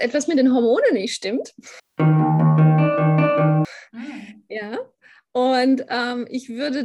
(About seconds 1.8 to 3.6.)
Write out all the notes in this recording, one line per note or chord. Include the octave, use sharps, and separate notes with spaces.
D#3
D#2
D#2
D#3
D4
D#3
D4
D#3